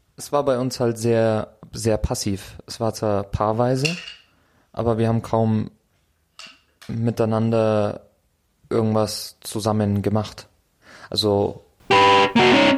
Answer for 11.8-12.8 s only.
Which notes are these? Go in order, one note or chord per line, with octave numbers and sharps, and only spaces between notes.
G4 B4
A#3 F#4
C#4 D#4